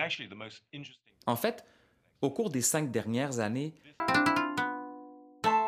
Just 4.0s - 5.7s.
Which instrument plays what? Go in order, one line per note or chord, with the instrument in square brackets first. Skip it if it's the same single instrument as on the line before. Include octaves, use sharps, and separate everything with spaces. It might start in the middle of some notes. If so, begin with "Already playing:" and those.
Already playing: [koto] E4 [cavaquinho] G4 F5 C6
[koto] C4
D4
E4
F4
B3
[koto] A3 [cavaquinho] A4 E5 A5 C6